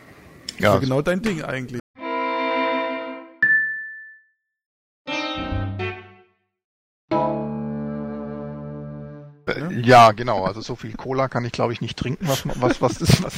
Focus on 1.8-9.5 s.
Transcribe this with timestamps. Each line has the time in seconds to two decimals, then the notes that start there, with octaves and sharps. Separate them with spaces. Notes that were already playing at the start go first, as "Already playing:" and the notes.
2.00 C4 E4 A#4
3.43 A6
5.07 C4 D4 D#4
5.37 F#2 B3 D4
5.51 G2
5.79 A3 F#4
7.11 D2 D3 E4 D#5 G#5